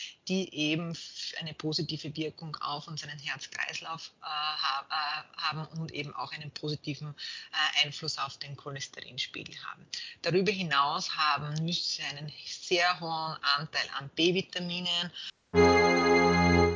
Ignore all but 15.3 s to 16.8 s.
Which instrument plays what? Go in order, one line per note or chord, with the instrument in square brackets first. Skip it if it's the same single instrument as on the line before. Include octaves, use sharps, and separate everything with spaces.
[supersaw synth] F2 G#4 C7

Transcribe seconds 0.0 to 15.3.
die eben eine positive Wirkung auf unseren Herz-Kreislauf äh, äh, haben und eben auch einen positiven äh, Einfluss auf den Cholesterinspiegel haben. Darüber hinaus haben Nüsse einen sehr hohen Anteil an B-Vitaminen,